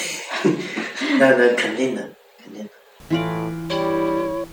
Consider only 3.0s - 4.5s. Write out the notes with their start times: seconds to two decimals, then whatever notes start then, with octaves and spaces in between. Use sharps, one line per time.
3.10 A2 E3 F4 D5
3.70 E2 G2 G3 E4 C#5